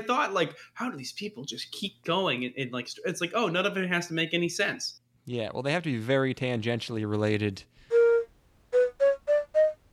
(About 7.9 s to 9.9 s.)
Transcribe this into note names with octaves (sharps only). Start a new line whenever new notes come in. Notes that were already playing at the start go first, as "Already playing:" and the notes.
A#4
B4
C#5
D5
D#5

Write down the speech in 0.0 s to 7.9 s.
thought like, how do these people just keep going? And, and like, it's like, oh, none of it has to make any sense. Yeah, well, they have to be very tangentially related